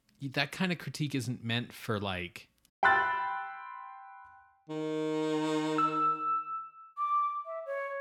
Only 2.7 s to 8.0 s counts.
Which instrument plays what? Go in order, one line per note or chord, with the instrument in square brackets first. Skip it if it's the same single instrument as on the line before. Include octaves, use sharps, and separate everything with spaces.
[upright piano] G5 B5 C6 E6 F#6 A6
[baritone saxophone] D#3
[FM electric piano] E6
[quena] D6
E5
C#5